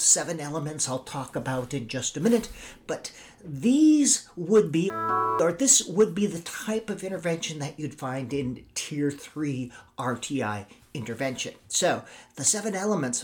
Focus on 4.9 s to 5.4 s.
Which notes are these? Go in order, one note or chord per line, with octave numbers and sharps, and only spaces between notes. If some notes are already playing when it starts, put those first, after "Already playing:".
Already playing: A2 E4
F#4